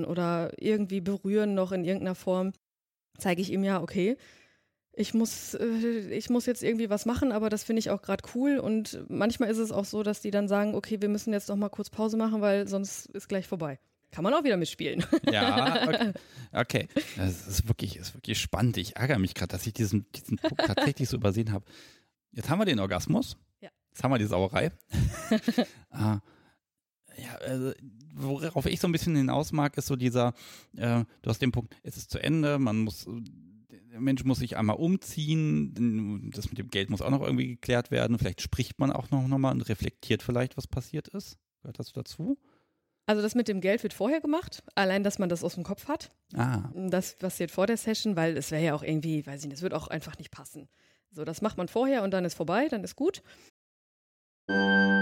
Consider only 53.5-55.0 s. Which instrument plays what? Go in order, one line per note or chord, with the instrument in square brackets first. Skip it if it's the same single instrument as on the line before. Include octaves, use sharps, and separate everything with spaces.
[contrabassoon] G2 [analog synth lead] G6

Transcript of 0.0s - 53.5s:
oder irgendwie berühren noch in irgendeiner Form, zeige ich ihm ja, okay, ich muss, äh, ich muss jetzt irgendwie was machen, aber das finde ich auch gerade cool. Und manchmal ist es auch so, dass die dann sagen, okay, wir müssen jetzt noch mal kurz Pause machen, weil sonst ist gleich vorbei. Kann man auch wieder mitspielen. Ja, okay. okay. Das ist wirklich, ist wirklich spannend. Ich ärgere mich gerade, dass ich diesen, diesen Punkt tatsächlich so übersehen habe. Jetzt haben wir den Orgasmus. Ja. Jetzt haben wir die Sauerei. ah. Ja, also, worauf ich so ein bisschen hinaus mag, ist so dieser, äh, du hast den Punkt, es ist zu Ende, man muss Mensch muss sich einmal umziehen, das mit dem Geld muss auch noch irgendwie geklärt werden. Vielleicht spricht man auch noch, noch mal und reflektiert vielleicht, was passiert ist. Gehört das dazu? Also das mit dem Geld wird vorher gemacht, allein, dass man das aus dem Kopf hat. Ah. Das passiert vor der Session, weil es wäre ja auch irgendwie, weiß ich nicht, es wird auch einfach nicht passen. So, das macht man vorher und dann ist vorbei, dann ist gut.